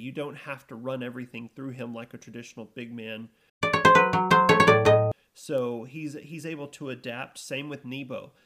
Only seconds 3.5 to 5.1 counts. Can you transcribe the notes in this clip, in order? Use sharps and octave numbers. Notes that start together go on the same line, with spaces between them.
D5
C#5
C5
F#3 B4
F#3
F#3 C5
A3 C#5
C#5
A2 D5
A2 D#5